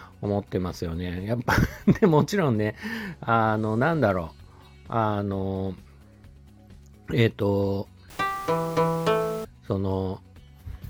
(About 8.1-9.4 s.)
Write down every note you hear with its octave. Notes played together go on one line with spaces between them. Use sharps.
G4
E3
E3
A3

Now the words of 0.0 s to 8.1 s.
思ってますよね。やっぱで、もちろんね、あの、なんだろう。あの、えっ、ー、と、